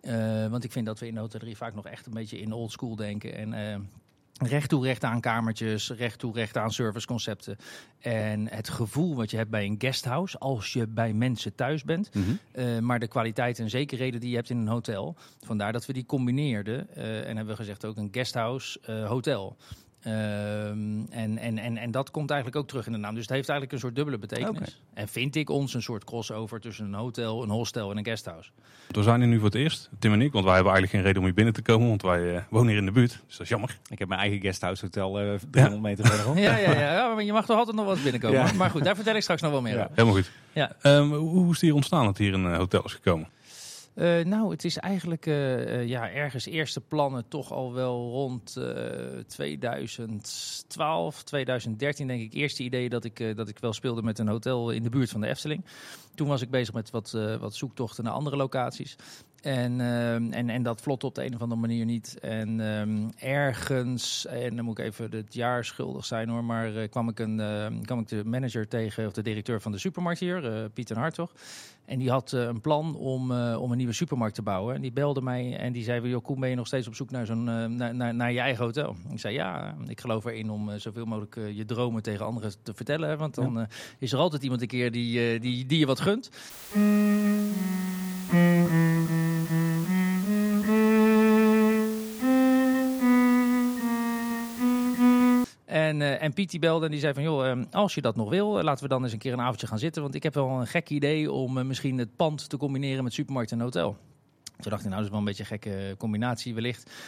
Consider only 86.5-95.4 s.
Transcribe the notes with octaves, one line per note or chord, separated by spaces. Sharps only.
G#3
F#3
F3
E3
E3
E3
F#3
G#3
A3
C4
B3
A#3
B3
B3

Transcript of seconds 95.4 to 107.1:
En, en Piet die belde en die zei: van, Joh, als je dat nog wil, laten we dan eens een keer een avondje gaan zitten. Want ik heb wel een gek idee om eh, misschien het pand te combineren met supermarkt en hotel. Toen dacht ik, nou, dat is wel een beetje een gekke combinatie wellicht.